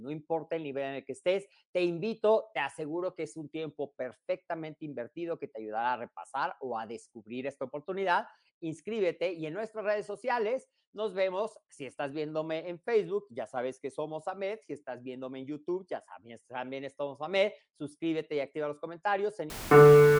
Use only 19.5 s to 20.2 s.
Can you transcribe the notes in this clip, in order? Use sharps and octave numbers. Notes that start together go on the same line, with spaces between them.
D3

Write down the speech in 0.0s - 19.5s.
No importa el nivel en el que estés, te invito, te aseguro que es un tiempo perfectamente invertido que te ayudará a repasar o a descubrir esta oportunidad. Inscríbete y en nuestras redes sociales nos vemos. Si estás viéndome en Facebook, ya sabes que somos AMED. Si estás viéndome en YouTube, ya sabes, también estamos AMED. Suscríbete y activa los comentarios. En